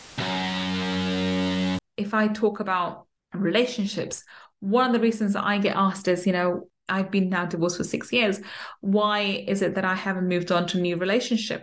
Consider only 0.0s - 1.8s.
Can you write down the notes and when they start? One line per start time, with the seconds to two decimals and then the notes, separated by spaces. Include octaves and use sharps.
0.18 C#2 F#2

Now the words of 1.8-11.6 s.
if I talk about relationships, one of the reasons that I get asked is, you know, I've been now divorced for six years. Why is it that I haven't moved on to a new relationship?